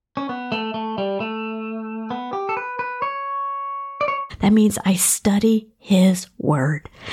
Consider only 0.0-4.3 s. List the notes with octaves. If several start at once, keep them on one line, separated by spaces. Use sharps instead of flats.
C#4
B3
A3
A3
G3
A3
B3
G4
A4
B4
B4
C#5
D5
C#5